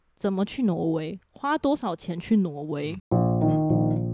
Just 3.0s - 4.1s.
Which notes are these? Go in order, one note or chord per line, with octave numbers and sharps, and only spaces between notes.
A#1
D#3
A#1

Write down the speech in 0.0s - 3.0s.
怎么去挪威？花多少钱去挪威？